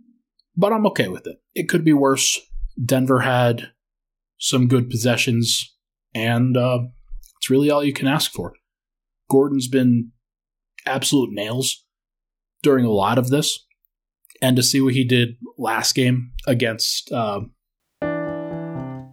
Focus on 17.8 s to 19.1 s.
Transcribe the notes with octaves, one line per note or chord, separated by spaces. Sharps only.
E3 D4
E3
E3
C3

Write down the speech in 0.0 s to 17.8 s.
but I'm okay with it. It could be worse. Denver had some good possessions, and uh, it's really all you can ask for. Gordon's been absolute nails during a lot of this, and to see what he did last game against uh,